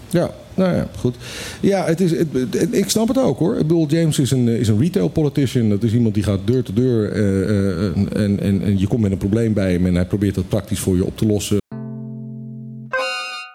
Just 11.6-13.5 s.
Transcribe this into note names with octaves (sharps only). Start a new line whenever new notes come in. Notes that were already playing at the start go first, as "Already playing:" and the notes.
C3 A3
C5 F#5 D#6 F6